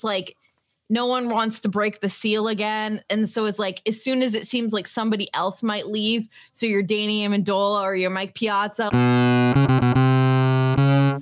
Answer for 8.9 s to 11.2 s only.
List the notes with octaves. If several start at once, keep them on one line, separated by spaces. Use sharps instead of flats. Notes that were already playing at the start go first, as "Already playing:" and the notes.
B2
C#3
C3
B2
C3
C#3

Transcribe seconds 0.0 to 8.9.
like, no one wants to break the seal again. And so it's like, as soon as it seems like somebody else might leave, so your Danny Amendola or your Mike Piazza,